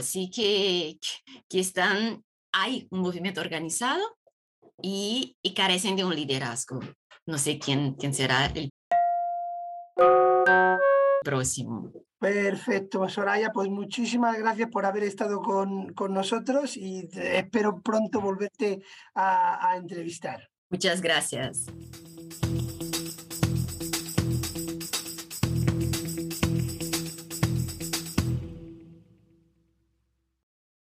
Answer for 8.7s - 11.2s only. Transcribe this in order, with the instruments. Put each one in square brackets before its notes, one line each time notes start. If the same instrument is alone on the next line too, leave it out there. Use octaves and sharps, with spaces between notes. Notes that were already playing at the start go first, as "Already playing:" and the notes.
[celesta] F5
[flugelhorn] F#4 [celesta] C5 D#6
[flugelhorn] F#3 [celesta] G6
[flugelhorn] C#5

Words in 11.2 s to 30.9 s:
próximo. Perfecto, Soraya, pues muchísimas gracias por haber estado con, con nosotros y espero pronto volverte a, a entrevistar. Muchas gracias.